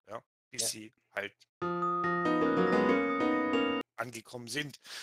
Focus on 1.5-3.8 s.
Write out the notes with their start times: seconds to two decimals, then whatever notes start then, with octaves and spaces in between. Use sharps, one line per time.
1.62 F3 D#6
1.82 D#6
2.04 F3 A#6
2.25 B3 D#4 D#6
2.41 A#3 C#4 F#6
2.57 F#3 A#3
2.67 A#6
2.72 G#3 B3
2.89 A#3 C#4 C#7
3.10 D#6
3.20 B3 D#4
3.32 A#6
3.53 A#3 C#4 F7